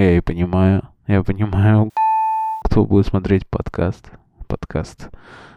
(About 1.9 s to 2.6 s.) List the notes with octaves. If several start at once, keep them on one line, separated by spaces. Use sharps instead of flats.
A5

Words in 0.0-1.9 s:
я и понимаю. Я понимаю,